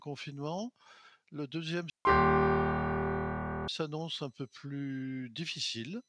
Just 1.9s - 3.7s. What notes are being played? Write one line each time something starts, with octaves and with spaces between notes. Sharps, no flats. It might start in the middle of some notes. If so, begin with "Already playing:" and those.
D#1 G4 C6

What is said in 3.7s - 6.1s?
s'annonce un peu plus difficile,